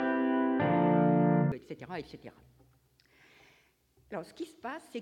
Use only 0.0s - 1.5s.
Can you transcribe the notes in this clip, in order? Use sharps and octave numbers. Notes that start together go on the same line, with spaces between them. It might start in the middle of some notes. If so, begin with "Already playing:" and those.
Already playing: C4 E4 G4 B4
D3 F3 A#3 D4